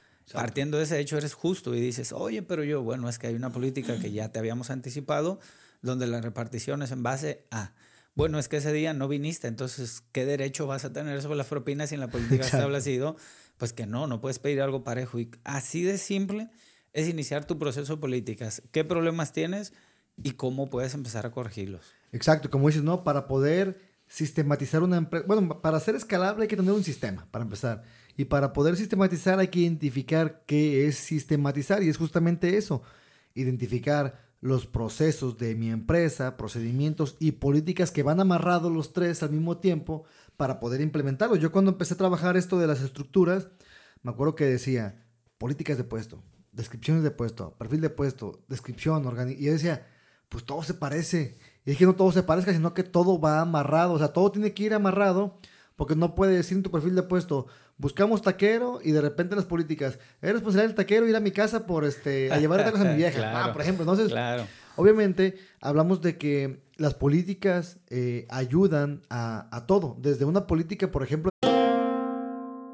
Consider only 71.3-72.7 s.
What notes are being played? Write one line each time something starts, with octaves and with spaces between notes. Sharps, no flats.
A#3 C4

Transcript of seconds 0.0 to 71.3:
Partiendo de ese hecho, eres justo y dices, oye, pero yo, bueno, es que hay una política que ya te habíamos anticipado, donde la repartición es en base a, bueno, es que ese día no viniste, entonces, ¿qué derecho vas a tener sobre las propinas si en la política está establecido? Pues que no, no puedes pedir algo parejo. Y así de simple es iniciar tu proceso de políticas. ¿Qué problemas tienes y cómo puedes empezar a corregirlos? Exacto, como dices, ¿no? Para poder sistematizar una empresa, bueno, para ser escalable hay que tener un sistema, para empezar. Y para poder sistematizar hay que identificar qué es sistematizar y es justamente eso, identificar los procesos de mi empresa, procedimientos y políticas que van amarrados los tres al mismo tiempo para poder implementarlos. Yo cuando empecé a trabajar esto de las estructuras, me acuerdo que decía políticas de puesto, descripciones de puesto, perfil de puesto, descripción, y yo decía, pues todo se parece. Y es que no todo se parezca, sino que todo va amarrado, o sea, todo tiene que ir amarrado porque no puede decir en tu perfil de puesto, buscamos taquero y de repente las políticas, es responsabilidad del taquero ir a mi casa por este, a llevar tacos a mi vieja, ah, por ejemplo. Entonces, obviamente, hablamos de que las políticas eh, ayudan a, todo, desde una política, por ejemplo,